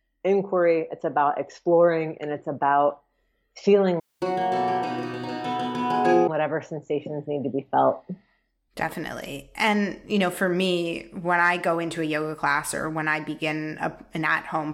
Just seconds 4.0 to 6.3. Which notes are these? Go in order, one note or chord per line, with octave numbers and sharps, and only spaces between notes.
F#3 F#4
A#3
B2 A4
A#3 G4
B2 D#4
B2 D#4
B2
D#4
B2
B3 A4
B3
B3
G#3
F3 G#4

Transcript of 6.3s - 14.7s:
whatever sensations need to be felt. Definitely. And, you know, for me, when I go into a yoga class or when I begin a, an at home